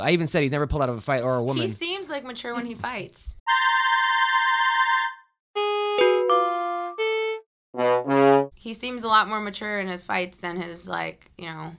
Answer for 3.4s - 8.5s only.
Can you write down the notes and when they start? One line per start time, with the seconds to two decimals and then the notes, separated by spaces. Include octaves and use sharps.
3.46 A#5 C6 G6 A6
5.56 G#4
5.98 F#4 B4
6.30 F4 D6
6.99 A4
7.76 B2
8.06 C#3